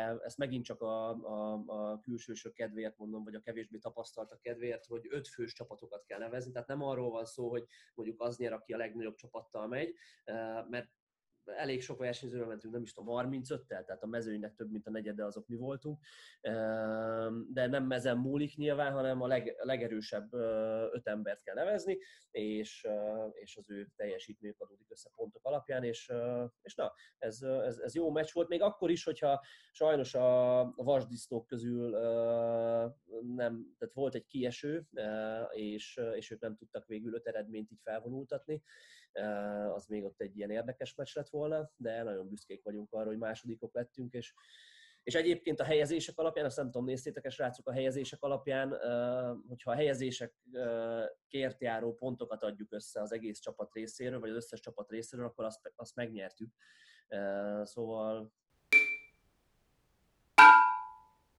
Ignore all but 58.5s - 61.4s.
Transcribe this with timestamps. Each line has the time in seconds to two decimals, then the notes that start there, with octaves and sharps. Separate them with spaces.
58.73 D7
60.38 G#5 A5 B5 F6 G6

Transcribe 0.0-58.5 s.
ezt megint csak a, a, a külsősök kedvéért mondom, vagy a kevésbé tapasztaltak kedvéért, hogy öt fős csapatokat kell nevezni, tehát nem arról van szó, hogy mondjuk az nyer, aki a legnagyobb csapattal megy, ehm, mert elég sok versenyzővel mentünk, nem is tudom, 35-tel, tehát a mezőnynek több, mint a negyede azok mi voltunk, de nem ezen múlik nyilván, hanem a leg, legerősebb öt embert kell nevezni, és, és az ő teljesítményük adódik össze pontok alapján, és, és na, ez, ez, ez jó meccs volt, még akkor is, hogyha sajnos a vasdisztók közül nem, tehát volt egy kieső, és, és ők nem tudtak végül öt eredményt így felvonultatni, az még ott egy ilyen érdekes meccs lett volna, de nagyon büszkék vagyunk arra, hogy másodikok lettünk, és, és egyébként a helyezések alapján, azt nem tudom, néztétek-e srácok a helyezések alapján, hogyha a helyezések kért járó pontokat adjuk össze az egész csapat részéről, vagy az összes csapat részéről, akkor azt, azt megnyertük. Szóval